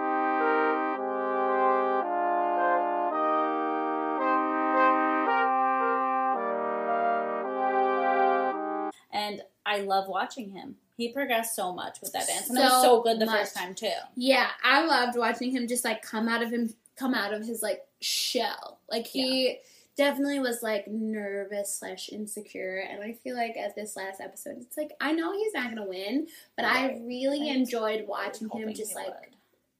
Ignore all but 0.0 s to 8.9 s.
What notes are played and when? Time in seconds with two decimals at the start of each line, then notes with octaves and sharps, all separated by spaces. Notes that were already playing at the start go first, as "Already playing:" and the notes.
Already playing: C4 D#4 G4
0.40 A#4
0.95 G#3 C4 G4
1.48 C5
2.02 G#3 D4 F4
2.57 C5
3.11 A#3 D#4 G4 D#5
4.18 C4 D#4 G4 C5
4.72 C5
5.26 C4 G4 A#4
5.81 A#4
6.34 G3 A#3 D#4 D5
6.89 F5
7.43 G#3 C4 G4
7.96 F5
8.50 G#3 D#4 G4